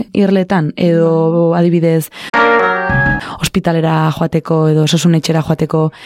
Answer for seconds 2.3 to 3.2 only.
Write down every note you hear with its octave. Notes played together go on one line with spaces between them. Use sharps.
A#3 C#4 D4 A#4
F#3 A#4
G4
C#3 G#5
D#4